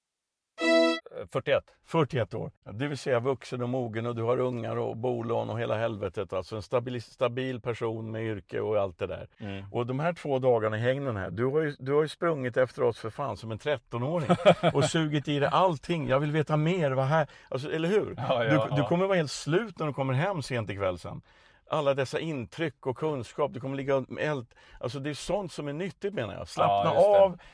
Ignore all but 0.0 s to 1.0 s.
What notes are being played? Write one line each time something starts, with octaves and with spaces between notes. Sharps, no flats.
B3 E4 B4 E5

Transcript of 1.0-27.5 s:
41. 41 år. Det vill säga vuxen och mogen och du har ungar och bolån och hela helvetet. Alltså en stabil, stabil person med yrke och allt det där. Mm. Och de här två dagarna i hägnen här, du har, ju, du har ju sprungit efter oss för fan som en 13-åring och sugit i dig allting. Jag vill veta mer, vad här, alltså, eller hur? Ja, ja, du, ja. du kommer vara helt slut när du kommer hem sent ikväll sen. Alla dessa intryck och kunskap, du kommer ligga eld. Alltså det är sånt som är nyttigt menar jag. Slappna Ja, av,